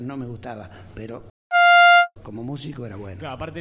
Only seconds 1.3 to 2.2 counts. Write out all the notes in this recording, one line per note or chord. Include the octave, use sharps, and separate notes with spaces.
F5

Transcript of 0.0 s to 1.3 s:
no me gustaba, pero